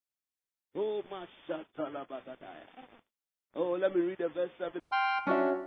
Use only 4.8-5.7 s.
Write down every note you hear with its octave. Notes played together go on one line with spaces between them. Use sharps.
G5 C6 F6
C#4 D4 F#4 E5